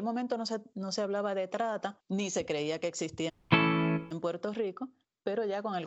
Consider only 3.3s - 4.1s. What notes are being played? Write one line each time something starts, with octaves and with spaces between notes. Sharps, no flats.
E3 A3 C#4 E4 A4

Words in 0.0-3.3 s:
momento no se, no se hablaba de trata, ni se creía que existía